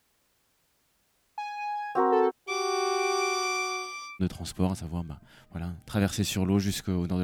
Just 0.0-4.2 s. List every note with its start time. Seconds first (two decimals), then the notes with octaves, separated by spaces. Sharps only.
1.38 G#5
1.95 C4 F#4 A#4
2.12 A4
2.49 F#4 G4 D6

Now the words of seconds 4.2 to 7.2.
de transport à savoir bah, voilà, traverser sur l'eau jusqu'au nord de